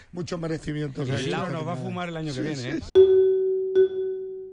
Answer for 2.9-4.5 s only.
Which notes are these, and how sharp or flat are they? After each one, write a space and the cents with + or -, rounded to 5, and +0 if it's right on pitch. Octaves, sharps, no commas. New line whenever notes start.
F#4 +40
F#4 +35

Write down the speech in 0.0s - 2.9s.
muchos merecimientos. Laura nos va a fumar el año que viene, ¿eh?